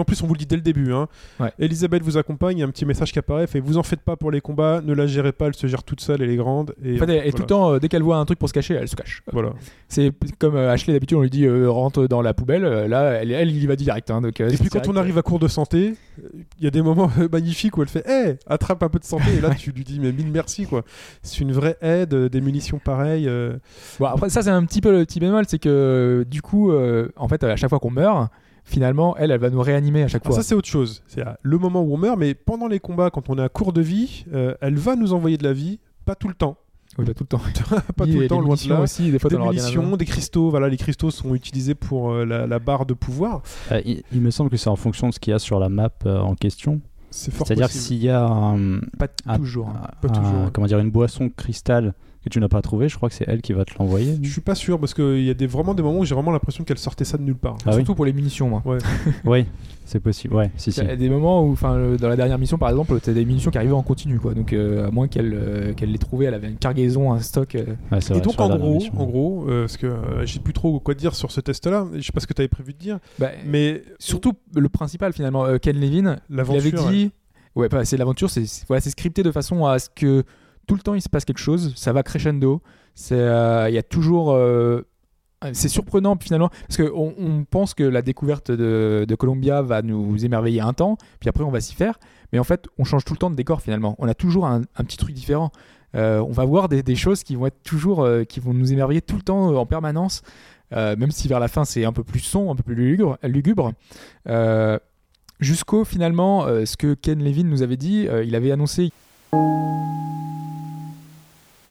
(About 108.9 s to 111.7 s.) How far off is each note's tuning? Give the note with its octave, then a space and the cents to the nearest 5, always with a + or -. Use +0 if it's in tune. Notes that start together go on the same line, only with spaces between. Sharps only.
D#3 +0 C#4 +0 G#5 -10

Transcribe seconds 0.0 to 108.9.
En plus, on vous le dit dès le début. Hein. Ouais. Elisabeth vous accompagne. Il y a un petit message qui apparaît. Fait vous en faites pas pour les combats. Ne la gérez pas. Elle se gère toute seule. Elle est grande. Et en fait, elle, elle, tout le temps, euh, dès qu'elle voit un truc pour se cacher, elle se cache. Voilà. C'est comme Ashley d'habitude, on lui dit euh, rentre dans la poubelle. là, elle, elle, il y va direct. Hein, donc, Et puis quand direct, on arrive à court de santé, il y a des moments magnifiques où elle fait Attrape un peu de santé. Et là, tu lui dis Mais mille merci, quoi. C'est une vraie aide, euh, des munitions pareilles. euh, Bon, après, ça, c'est un petit peu le petit bémol, c'est que euh, du coup, euh, en fait, à chaque fois qu'on meurt, finalement, elle, elle va nous réanimer à chaque Alors fois. ça c'est autre chose. C'est le moment où on meurt, mais pendant les combats, quand on est à court de vie, euh, elle va nous envoyer de la vie, pas tout le temps, Oui, bah, tout le temps. pas tout le temps, loin de munitions là. aussi, des fois, Des munitions, des cristaux, voilà, les cristaux sont utilisés pour euh, la, la barre de pouvoir. Euh, il, il me semble que c'est en fonction de ce qu'il y a sur la map euh, en question. C'est fort C'est-à-dire que s'il y a un, Pas toujours. hein. pas toujours, un- comment dire, une boisson cristal que tu n'as pas trouvé, je crois que c'est elle qui va te l'envoyer. Je suis pas sûr parce qu'il y a des, vraiment des moments où j'ai vraiment l'impression qu'elle sortait ça de nulle part. Ah oui Surtout pour les munitions, moi. Oui, c'est possible. Ouais, si, si. Il y a des moments où, enfin, euh, dans la dernière mission, par exemple, t'as des munitions qui arrivaient en continu, quoi. Donc, euh, à moins qu'elle euh, qu'elle l'ait trouvé, elle avait une cargaison, un stock. euh, Ouais, c'est Et vrai, donc en gros, mission. en gros, euh, parce que euh, j'ai plus trop quoi dire sur ce test-là. Je sais pas ce que tu avais prévu de dire, bah, mais surtout le principal finalement, euh, Ken Levin, il avait l'aventure. dit, ouais, pas, c'est l'aventure, c'est c'est- voilà, c'est scripté de façon à ce que tout le temps il se passe quelque chose, ça va crescendo, c'est, euh, y a toujours, euh, c'est surprenant finalement parce que on, pense que la découverte de, de Columbia va nous émerveiller un temps, puis après on va s'y faire, mais en fait on change tout le temps de décor finalement, on a toujours un, petit truc différent. Euh, on va voir des, choses qui vont être toujours, qui vont nous émerveiller tout le temps en permanence. Même si vers la fin c'est un peu plus sombre, un peu plus lugubre. Jusqu'au finalement euh, ce que Ken Levin nous avait dit, euh, il avait annoncé il